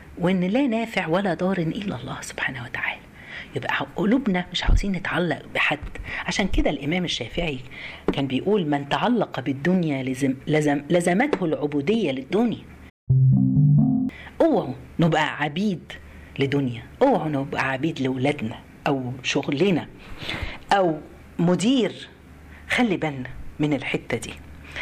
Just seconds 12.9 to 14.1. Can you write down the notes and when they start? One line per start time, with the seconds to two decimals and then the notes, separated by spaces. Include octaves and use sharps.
13.10 C3
13.32 G3 C4
13.56 D3
13.78 A3 C4